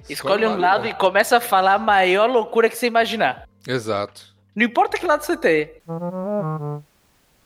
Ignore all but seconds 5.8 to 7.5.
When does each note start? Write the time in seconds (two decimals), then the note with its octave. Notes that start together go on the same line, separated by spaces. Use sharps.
5.88 E3
5.99 F3
6.11 F#3
6.27 G#3
6.42 D#3
6.58 D3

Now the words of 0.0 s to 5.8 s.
Escolhe um lado e começa a falar a maior loucura que você imaginar. Exato. Não importa que lado você tem.